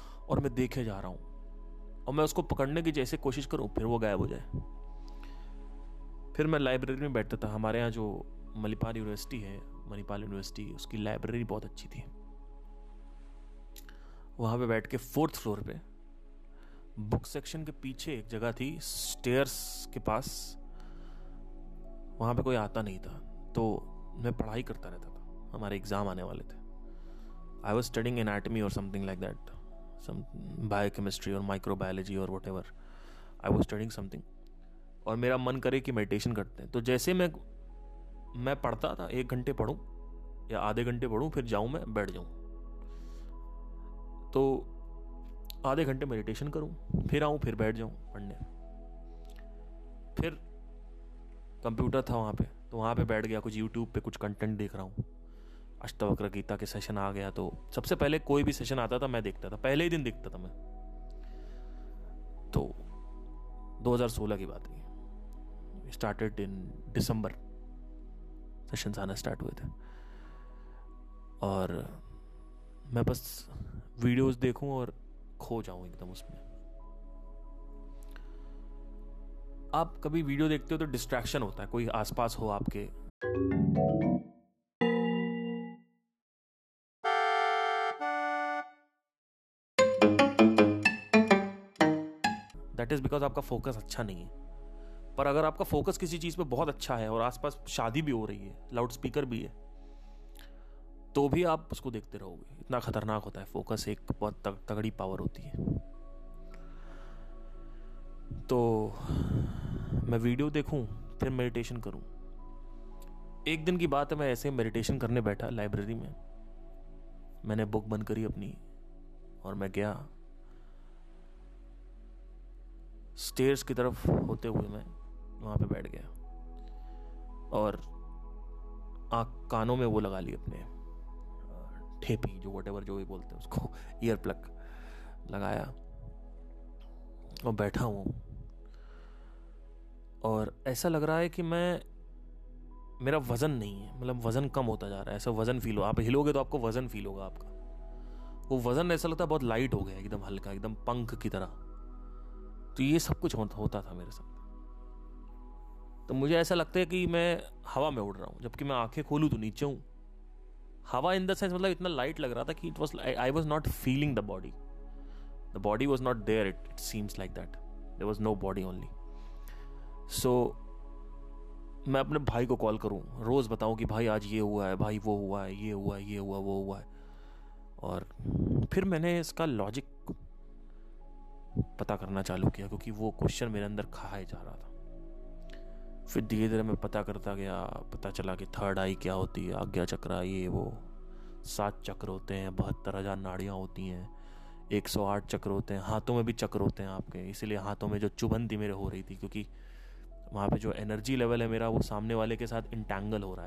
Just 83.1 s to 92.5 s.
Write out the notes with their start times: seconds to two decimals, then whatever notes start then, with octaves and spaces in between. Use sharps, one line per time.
83.21 D#2 G#2 F#4 B4 G#6
83.35 C#4 G4
83.51 D3 E3 F#3 G#3 A3
83.75 A4 B4 C#5 E5 F#5
83.88 D#4 E4
84.01 F#3 A#3 B3 D5 F5
84.81 F3 A#3 A#4 G#5 B6 F7
87.04 G4 A4 F5 F#5 G6
88.00 D4 F#5
89.79 C5
90.02 G#2
90.19 C#4
90.39 A2
90.59 G#2
90.86 A5
91.14 A3
91.31 G3
91.81 D#3
92.25 G#5